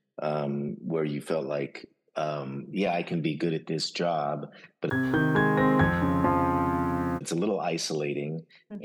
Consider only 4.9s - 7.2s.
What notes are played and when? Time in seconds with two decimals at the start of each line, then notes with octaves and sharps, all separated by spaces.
4.91 C3 G#6
5.13 D#3 G6
5.35 G#3 G#6
5.57 C4 A#6
5.79 F2 G#6
6.02 C#3
6.24 F3